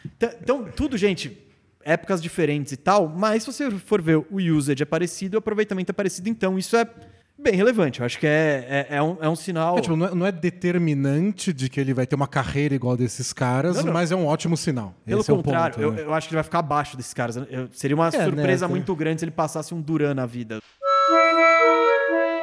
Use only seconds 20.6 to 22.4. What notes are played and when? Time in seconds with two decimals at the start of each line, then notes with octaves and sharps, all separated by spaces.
20.84 C#5 E6
21.09 E4
21.34 E4
21.59 A#4
21.84 C#5
22.09 E4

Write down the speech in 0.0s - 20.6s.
Então, então, tudo, gente, épocas diferentes e tal, mas se você for ver o usage é parecido, o aproveitamento é parecido, então isso é bem relevante. Eu acho que é, é, é, um, é um sinal. É, tipo, não, é, não, é, determinante de que ele vai ter uma carreira igual desses caras, não, não. mas é um ótimo sinal. Pelo Esse contrário, é ponto, né? eu, eu, acho que ele vai ficar abaixo desses caras. Eu, seria uma é, surpresa né, muito grande se ele passasse um Duran na vida.